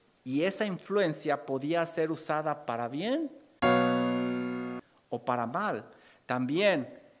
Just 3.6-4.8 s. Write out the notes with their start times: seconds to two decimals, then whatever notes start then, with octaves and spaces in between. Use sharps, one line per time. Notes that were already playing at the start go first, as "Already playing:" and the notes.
3.62 B2 F#3 B3 C#5 F5